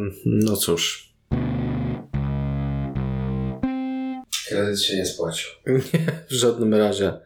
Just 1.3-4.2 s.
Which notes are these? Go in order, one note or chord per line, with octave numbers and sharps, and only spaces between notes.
D2 B2
C#2
C2
C4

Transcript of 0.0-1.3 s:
no cóż,